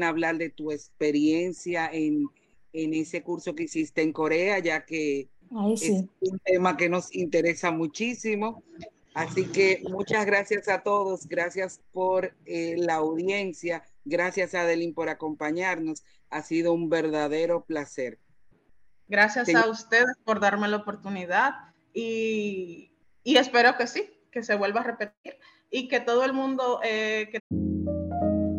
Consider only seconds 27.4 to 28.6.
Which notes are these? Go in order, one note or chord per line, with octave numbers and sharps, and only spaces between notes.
F2 D#3 G#3
D5
F5
F2 D#3 G#3 D#5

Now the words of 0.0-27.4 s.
a hablar de tu experiencia en, ese curso que hiciste en Corea, ya que es un tema que nos interesa muchísimo. Así que muchas gracias a todos, gracias por eh, la audiencia, gracias Adeline por acompañarnos, ha sido un verdadero placer. Gracias a ustedes por darme la oportunidad y, espero que sí, que se vuelva a repetir y que todo el mundo eh, que